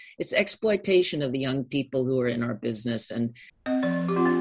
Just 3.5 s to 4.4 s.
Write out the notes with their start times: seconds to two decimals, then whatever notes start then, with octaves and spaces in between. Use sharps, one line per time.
3.66 C4 D#5
3.83 F3 D5
4.00 F3
4.08 G4
4.16 C4 F4
4.25 D4